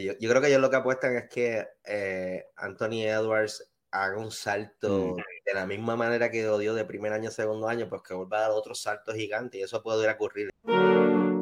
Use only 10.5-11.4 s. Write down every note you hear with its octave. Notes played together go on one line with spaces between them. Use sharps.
D3 F#3 A#3 D4 A#4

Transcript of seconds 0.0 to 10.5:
Yo, yo creo que ellos lo que apuestan es que eh, Anthony Edwards haga un salto mm. de la misma manera que odió de primer año a segundo año, pues que vuelva a dar otro salto gigante y eso puede ocurrir.